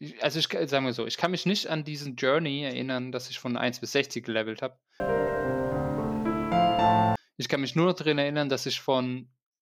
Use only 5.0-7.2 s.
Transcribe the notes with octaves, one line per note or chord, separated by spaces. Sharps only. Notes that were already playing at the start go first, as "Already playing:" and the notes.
Already playing: D2 C3 G3 C5 D5 E5 F5
A#4
D4
C5
C3
D2
A3
E4
F3 F5
A2 A5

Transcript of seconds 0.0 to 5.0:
Also ich sagen wir so, ich kann mich nicht an diesen Journey erinnern, dass ich von 1 bis 60 gelevelt habe.